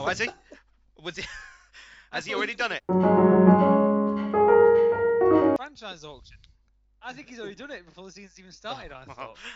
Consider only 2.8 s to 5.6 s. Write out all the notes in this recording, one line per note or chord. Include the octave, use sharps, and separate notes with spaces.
F#3
G#3
F#3
F#3
G#3
C#4
G#4
A#4
A#4
F#4
D#4
C#4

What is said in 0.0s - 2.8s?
Oh, has he? Was he? Has he already did done it?